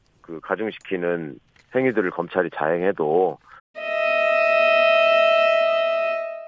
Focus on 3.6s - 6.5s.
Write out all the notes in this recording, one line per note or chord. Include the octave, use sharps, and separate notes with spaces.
D#5 E5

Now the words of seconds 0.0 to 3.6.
그 가중시키는 행위들을 검찰이 자행해도